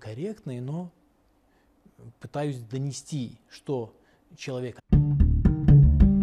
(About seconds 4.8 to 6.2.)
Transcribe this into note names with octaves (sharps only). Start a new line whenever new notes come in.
D3
D1
D#3
D3
D2
G3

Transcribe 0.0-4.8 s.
корректный, но пытаюсь донести, что человек